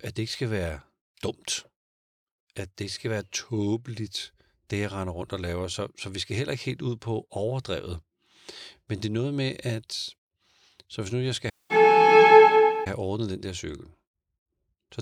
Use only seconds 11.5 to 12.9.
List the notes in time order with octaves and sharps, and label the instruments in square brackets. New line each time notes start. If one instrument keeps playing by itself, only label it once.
[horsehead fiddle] A4 G#5